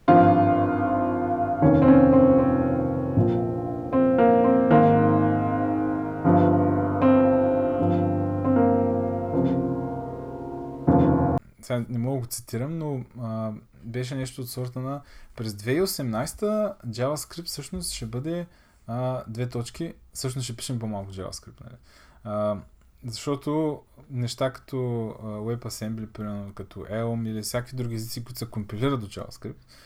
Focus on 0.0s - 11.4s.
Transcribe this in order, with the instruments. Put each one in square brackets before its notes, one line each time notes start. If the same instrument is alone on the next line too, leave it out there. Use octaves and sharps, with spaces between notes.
[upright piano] G#1 G2 F3 F4
F1 D#2 D#3 C#4
C4
C#4
C4
C4
A#1 A#2 F3
C4
A#3
C4
G#1 G#2 D#3 A#3
G1 G2 F3
C4
G1 G2 F3
C4
A#3
C#2 C3 F3
F1 D#2 C#3 F3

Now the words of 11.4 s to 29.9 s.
сега не мога да го цитирам, но а, беше нещо от сорта на през 2018 JavaScript всъщност ще бъде а, две точки, всъщност ще пишем по-малко JavaScript, нали. А, защото неща като WebAssembly, примерно като Elm или всякакви други езици, които се компилират до JavaScript,